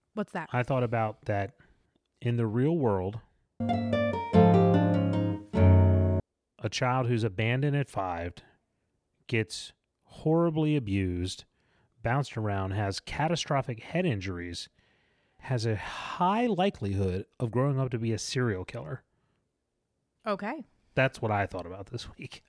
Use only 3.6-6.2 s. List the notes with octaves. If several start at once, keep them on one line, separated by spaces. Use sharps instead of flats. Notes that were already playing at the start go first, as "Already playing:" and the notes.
Already playing: G#2 A#3
F5
E5
D5
A#4
G#2 F3 G#3 A4
G4
D4
C#4
D#4
F#2 D#3 F#3 A3